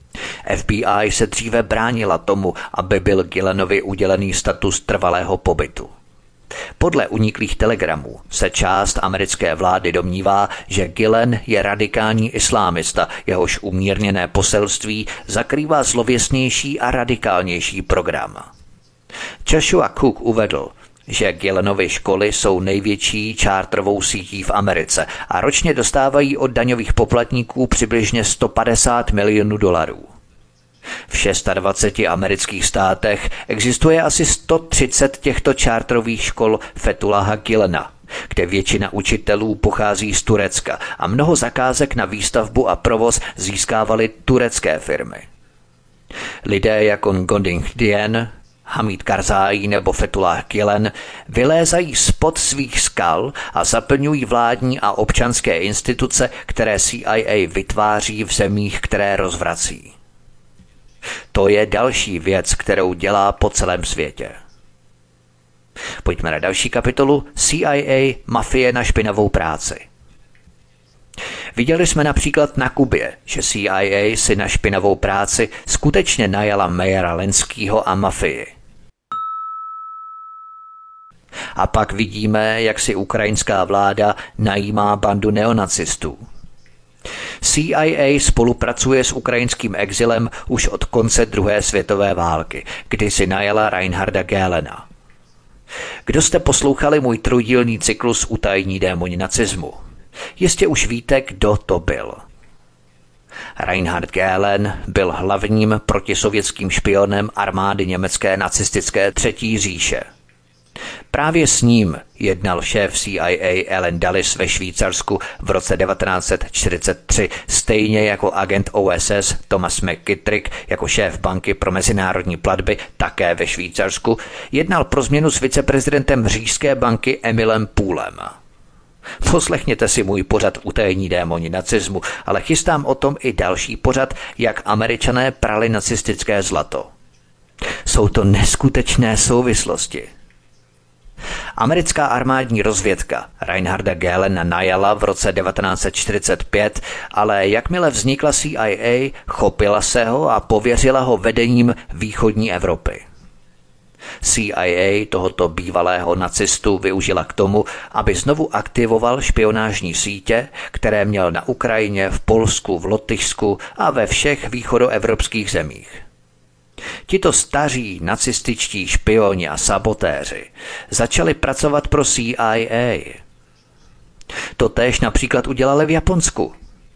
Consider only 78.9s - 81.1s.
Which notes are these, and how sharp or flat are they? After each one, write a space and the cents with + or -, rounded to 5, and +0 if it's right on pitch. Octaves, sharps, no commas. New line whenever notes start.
E6 -20